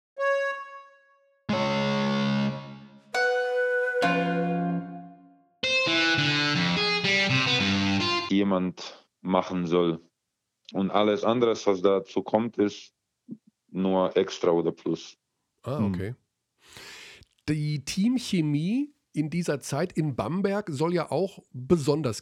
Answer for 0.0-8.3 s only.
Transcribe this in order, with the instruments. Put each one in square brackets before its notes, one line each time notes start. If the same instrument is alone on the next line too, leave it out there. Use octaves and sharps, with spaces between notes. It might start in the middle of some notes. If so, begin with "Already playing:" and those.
[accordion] C#5
[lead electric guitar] G#3 C#5
[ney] B4 [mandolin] F#5
[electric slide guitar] F3 C#4 C#5 [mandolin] F4 C5
[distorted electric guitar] C5
E3
D3
F2
G#4
G3
C3
B3
G2
F4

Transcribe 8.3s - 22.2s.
jemand machen soll. Und alles andere, was dazu kommt, ist nur extra oder plus. Ah, Hm. okay. Die Teamchemie in dieser Zeit in Bamberg soll ja auch besonders